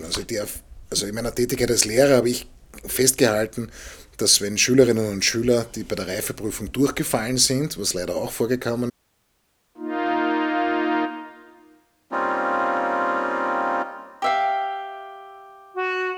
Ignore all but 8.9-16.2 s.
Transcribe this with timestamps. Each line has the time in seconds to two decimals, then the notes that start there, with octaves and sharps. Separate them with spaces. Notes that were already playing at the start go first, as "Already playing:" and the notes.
9.78 A#3 D#4 F4
12.12 G3 A#3 C4 C#4 D#4 F4
14.22 G4 E5 F5
15.75 F#4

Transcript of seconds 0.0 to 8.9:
Also, die, also in meiner Tätigkeit als Lehrer habe ich festgehalten, dass wenn Schülerinnen und Schüler, die bei der Reifeprüfung durchgefallen sind, was leider auch vorgekommen